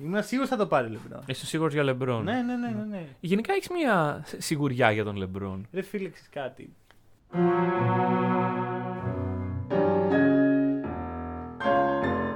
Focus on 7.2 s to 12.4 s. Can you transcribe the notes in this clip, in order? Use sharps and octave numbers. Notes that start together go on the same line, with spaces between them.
F3 F#3
B2
F#2 B2
G2 E3 F#3 G3
C#3 F#4 D#5 G#6
E1
C#2 C#5 F5 A5 C6 G6
F1 C6 A6